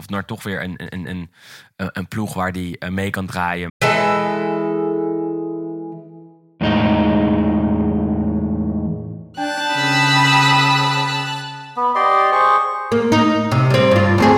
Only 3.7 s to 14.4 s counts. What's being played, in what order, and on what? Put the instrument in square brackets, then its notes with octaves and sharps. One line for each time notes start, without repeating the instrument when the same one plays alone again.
[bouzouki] E3 G#3 A4
[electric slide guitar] E2 A2 G#3 D#4
[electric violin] D4 [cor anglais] G5 [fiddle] A5 F#6
[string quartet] C#3 E6 [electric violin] B5 D#6
[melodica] B3
G4 D5 D#5 C6
G#4 C5 C#6
[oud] A#3
D#4
C3
G3 C4
G2 F4
D2 C4 G#4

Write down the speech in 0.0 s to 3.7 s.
Of naar toch weer een, een, een, een, een ploeg waar hij eh, mee kan draaien.